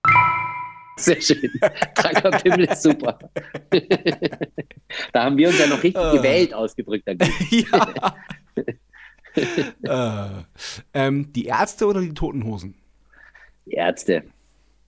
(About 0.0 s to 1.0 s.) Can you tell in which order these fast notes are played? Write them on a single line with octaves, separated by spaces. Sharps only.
E6 C7 D7 B5